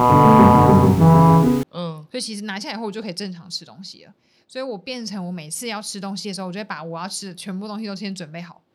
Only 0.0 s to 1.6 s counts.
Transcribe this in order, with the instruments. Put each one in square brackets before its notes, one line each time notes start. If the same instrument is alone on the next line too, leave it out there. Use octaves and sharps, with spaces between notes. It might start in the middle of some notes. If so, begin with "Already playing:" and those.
Already playing: [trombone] B2
[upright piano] D3
A3
F#2
D3
F#2
F#2
[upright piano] C#3 [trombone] E3
[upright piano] C#3
C#3
B3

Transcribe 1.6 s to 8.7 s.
嗯，所以其实拿下来以后，我就可以正常吃东西了。所以我变成我每次要吃东西的时候，我就会把我要吃的全部东西都先准备好。